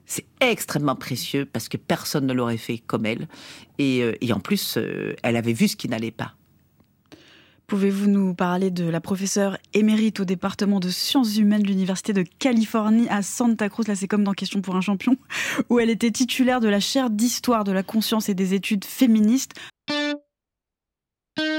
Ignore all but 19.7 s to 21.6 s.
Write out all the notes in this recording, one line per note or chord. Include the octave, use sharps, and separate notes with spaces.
D4
D#4